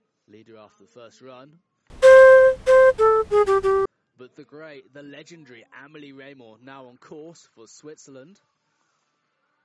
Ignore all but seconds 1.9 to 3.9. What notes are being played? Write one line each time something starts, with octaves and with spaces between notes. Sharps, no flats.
C5
C5
A4
G#4
G4
G4